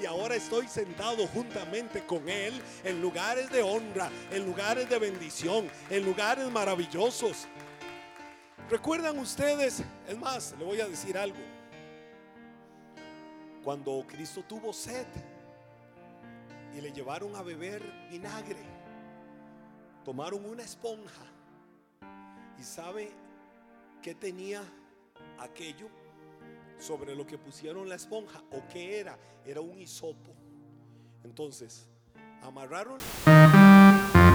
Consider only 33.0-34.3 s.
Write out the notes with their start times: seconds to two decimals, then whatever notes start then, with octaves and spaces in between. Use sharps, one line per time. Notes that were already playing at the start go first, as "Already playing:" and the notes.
33.27 D#3
33.53 G3
34.14 F2